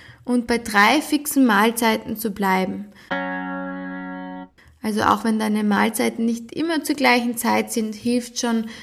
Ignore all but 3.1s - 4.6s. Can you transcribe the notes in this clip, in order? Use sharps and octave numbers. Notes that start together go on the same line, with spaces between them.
F#3 C#4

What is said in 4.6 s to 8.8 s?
Also auch wenn deine Mahlzeiten nicht immer zur gleichen Zeit sind, hilft schon